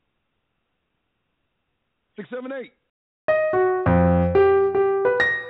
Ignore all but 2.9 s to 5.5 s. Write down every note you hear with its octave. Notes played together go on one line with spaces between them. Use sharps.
D#5
F#4
F2
G4
G4
B4
A#6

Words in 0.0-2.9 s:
Six, seven, eight.